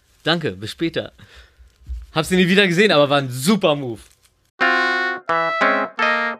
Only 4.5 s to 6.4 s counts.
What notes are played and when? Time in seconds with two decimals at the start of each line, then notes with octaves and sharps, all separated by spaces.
4.61 C4 F4 F#4
5.29 E3 E5
5.61 G#3 C4 C#4
5.99 A#3 A4 D#5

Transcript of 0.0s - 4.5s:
danke, bis später. Hab sie nie wieder gesehen, aber war ein super Move.